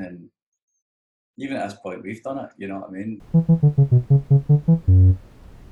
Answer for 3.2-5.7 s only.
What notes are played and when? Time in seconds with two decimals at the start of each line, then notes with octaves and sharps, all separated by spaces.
3.34 E3
3.49 E3
3.63 D3
3.78 C#3
3.91 B2
4.10 C#3
4.30 C#3
4.49 D3
4.68 E3
4.88 F#2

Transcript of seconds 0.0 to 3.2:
And even at this point, we've done it. You know what I mean?